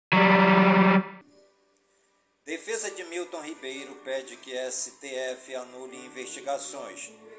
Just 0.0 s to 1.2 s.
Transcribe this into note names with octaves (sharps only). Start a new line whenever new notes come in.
F#3 G3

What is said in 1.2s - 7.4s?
Defesa de Milton Ribeiro pede que STF anule investigações.